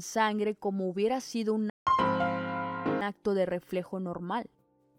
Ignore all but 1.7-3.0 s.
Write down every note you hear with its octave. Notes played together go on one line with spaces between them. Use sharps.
C6
G#2 F3 G#3 C4 B5
F5
D#3 G#3 C4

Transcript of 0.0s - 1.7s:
sangre como hubiera sido un